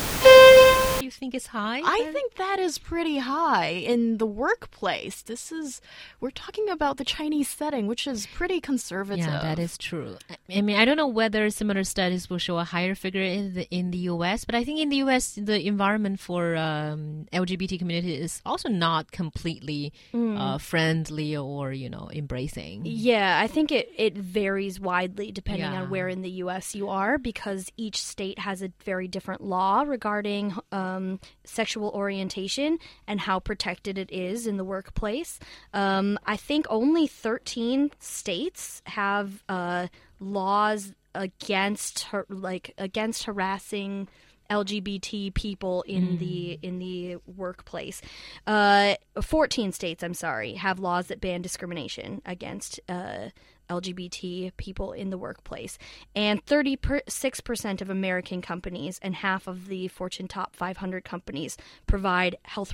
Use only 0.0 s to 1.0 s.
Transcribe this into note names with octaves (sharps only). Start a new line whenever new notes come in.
C5